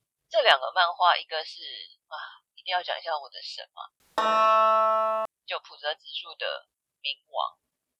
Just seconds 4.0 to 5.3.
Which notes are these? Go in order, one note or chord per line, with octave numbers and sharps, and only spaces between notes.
A3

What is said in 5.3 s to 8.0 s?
就普泽直树的《冥王》。